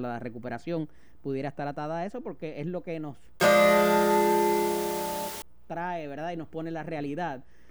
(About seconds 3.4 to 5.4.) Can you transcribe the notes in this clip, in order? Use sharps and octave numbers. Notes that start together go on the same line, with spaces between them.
F3 G#3 D4 D#5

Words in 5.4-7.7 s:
trae, ¿verdad? Y nos pone la realidad.